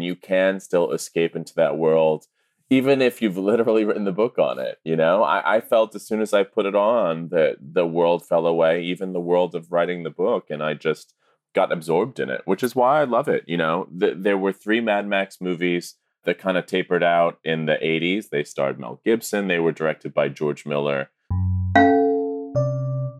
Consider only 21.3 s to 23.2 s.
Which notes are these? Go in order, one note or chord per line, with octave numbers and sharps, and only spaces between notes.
F#2
C#4 A4 F5
C3 D5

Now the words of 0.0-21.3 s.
you can still escape into that world, even if you've literally written the book on it. You know, I, I, felt as soon as I put it on that the world fell away, even the world of writing the book, and I just got absorbed in it, which is why I love it. You know, th- there were three Mad Max movies that kind of tapered out in the 80s. They starred Mel Gibson, they were directed by George Miller.